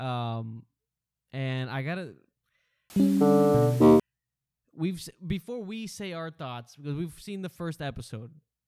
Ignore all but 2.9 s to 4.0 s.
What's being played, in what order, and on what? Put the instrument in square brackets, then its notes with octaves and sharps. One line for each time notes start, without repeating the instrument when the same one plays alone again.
[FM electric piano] G3 C#4
[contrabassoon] D3
[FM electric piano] B2
[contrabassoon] D#2